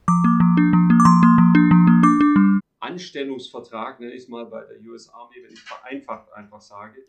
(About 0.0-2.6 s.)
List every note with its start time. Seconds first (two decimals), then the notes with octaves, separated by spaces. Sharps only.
0.08 F3 D6
0.24 A#3
0.40 F3
0.57 D4
0.73 F3
0.90 A#3
1.00 D6
1.05 F3 C6
1.23 A#3
1.38 F3
1.55 D4
1.71 F3
1.87 A#3
2.03 D4 D6
2.21 D4
2.36 G3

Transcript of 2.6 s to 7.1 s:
Anstellungsvertrag, nenne ich es mal, bei der US Army, wenn ich vereinfacht einfach sage.